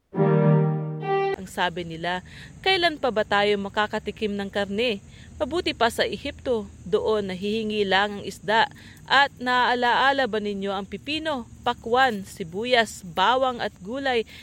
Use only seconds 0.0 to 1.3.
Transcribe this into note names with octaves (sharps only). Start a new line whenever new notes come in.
D#3 G3 A#3
G4